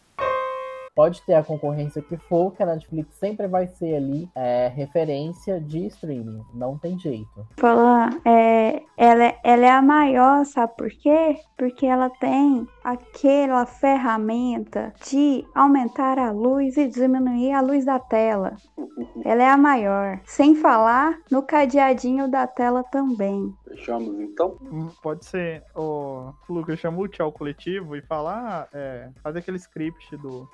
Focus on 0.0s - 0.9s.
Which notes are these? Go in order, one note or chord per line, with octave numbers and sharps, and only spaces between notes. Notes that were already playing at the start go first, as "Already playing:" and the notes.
C5 D#5 C#6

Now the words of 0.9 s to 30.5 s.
Pode ter a concorrência que for, que a Netflix sempre vai ser ali é, referência de streaming, não tem jeito. Falar, é, ela, ela é a maior, sabe por quê? Porque ela tem aquela ferramenta de aumentar a luz e diminuir a luz da tela. Ela é a maior. Sem falar no cadeadinho da tela também. Fechamos então? Hum, pode ser. O Lucas chamou o tchau coletivo e falar, é, fazer aquele script do.